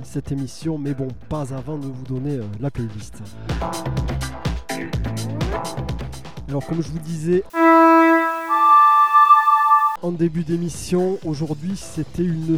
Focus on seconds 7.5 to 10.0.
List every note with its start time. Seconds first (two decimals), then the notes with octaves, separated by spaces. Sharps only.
7.55 E4
8.50 A5 D6